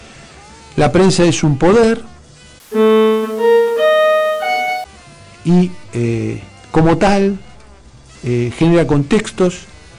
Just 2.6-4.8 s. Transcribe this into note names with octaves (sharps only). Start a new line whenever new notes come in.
A3
A#4
D#5
F#5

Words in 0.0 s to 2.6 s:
La prensa es un poder